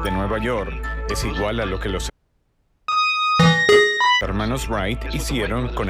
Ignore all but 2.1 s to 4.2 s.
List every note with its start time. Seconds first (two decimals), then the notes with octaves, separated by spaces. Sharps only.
2.88 D#6
3.39 E3 A#6
3.69 G#4
4.00 B5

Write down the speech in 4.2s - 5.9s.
hermanos Wright hicieron con